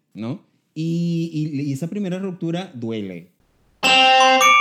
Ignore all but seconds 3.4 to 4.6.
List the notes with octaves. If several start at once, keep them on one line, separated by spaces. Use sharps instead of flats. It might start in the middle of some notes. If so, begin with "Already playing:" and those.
C4 E7 F7
C6
D6 C#7 D7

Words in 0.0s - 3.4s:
¿no? Y, y, esa primera ruptura duele.